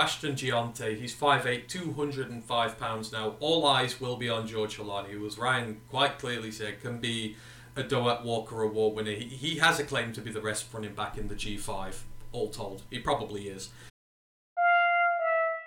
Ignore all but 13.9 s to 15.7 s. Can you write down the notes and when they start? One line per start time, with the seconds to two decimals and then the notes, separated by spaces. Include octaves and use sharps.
14.57 F5
15.19 E5